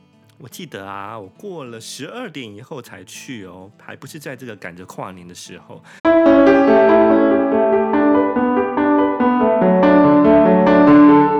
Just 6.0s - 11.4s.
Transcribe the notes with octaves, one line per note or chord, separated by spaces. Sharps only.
E4
C#4
G4
A3
E4
C#4
G4
A3
G4
D4
B4
B3
G4
D4
B4
B3
A3
F#3
D4
D3
A3
F#3
D4
D3
A4